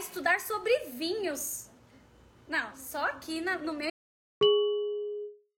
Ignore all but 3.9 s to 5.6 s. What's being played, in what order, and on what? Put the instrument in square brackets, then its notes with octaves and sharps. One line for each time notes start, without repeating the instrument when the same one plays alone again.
[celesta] G#4 F#7